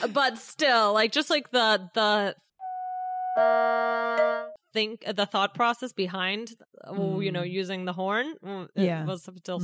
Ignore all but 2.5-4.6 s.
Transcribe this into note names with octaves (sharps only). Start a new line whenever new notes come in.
F#5
A#3 E5
D#5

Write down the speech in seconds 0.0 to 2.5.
Um but still like just like the the